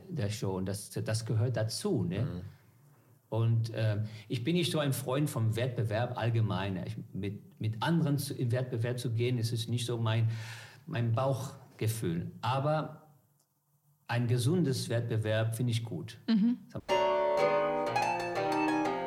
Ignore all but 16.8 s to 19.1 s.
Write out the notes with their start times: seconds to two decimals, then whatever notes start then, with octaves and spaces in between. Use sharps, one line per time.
16.89 D3 F#3 A3 D4 A#5
17.37 D#3 G#3 B3 D4
17.87 A#2 F3
17.96 G#5
18.02 A5
18.20 A5
18.35 D#3 G3 B3 D#4
18.52 A5
18.68 G#5
18.85 C3 F3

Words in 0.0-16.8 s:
der Show und das, das gehört dazu. Ne? Und äh, ich bin nicht so ein Freund vom Wettbewerb allgemein. Ich, mit, mit anderen zu, im Wettbewerb zu gehen, ist es nicht so mein, mein Bauchgefühl. Aber ein gesundes Wettbewerb finde ich gut. Sag